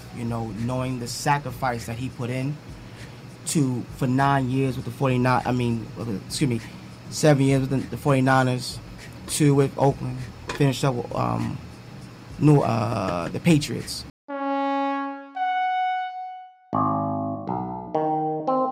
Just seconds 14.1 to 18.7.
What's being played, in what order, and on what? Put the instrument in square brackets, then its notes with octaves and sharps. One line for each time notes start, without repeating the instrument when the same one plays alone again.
[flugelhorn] C#4
F#5
[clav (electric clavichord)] G#1
B1
D#3
C4